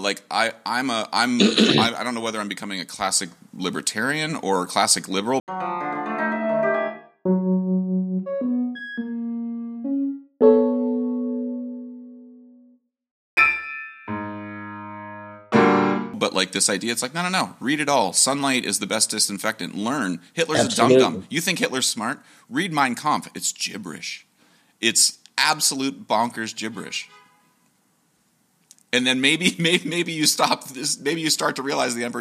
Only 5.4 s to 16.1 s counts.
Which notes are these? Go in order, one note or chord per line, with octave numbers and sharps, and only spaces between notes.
F#3
F3
D3
D3
A3
D#4
E5
D#3
G4
G#5
F#3
C#5
B3
G#6
A#3
C#4
B3 A4 C#5
E6 A6 D7 D#7
G#2
A#2 D3 G3 A#3 F#4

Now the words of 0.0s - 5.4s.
like I, I'm a, I'm, I, I don't know whether I'm becoming a classic libertarian or classic liberal,